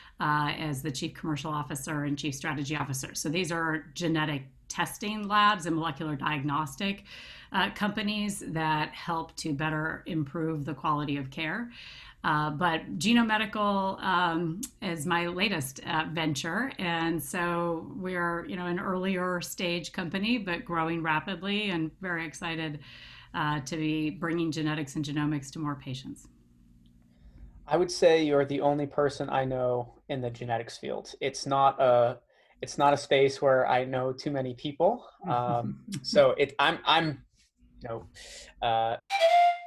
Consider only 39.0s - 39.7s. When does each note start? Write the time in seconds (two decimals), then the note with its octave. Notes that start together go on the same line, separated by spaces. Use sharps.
39.11 G5
39.19 E5
39.28 F5